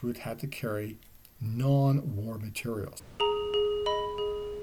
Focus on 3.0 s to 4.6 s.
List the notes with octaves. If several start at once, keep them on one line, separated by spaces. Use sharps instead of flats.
G#4 A#5
G#4
D#5 B5
G#4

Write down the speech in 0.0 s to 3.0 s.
route had to carry non war materials